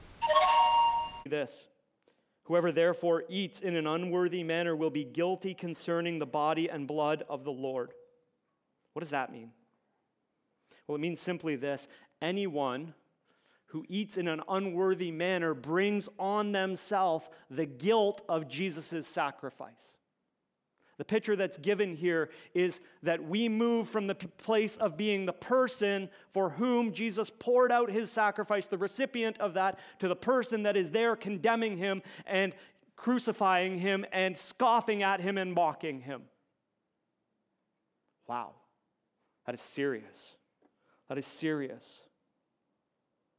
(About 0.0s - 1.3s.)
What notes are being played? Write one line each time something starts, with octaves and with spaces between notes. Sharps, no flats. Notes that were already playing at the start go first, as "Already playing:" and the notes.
A#5
D#5
C#6
F#5
A#5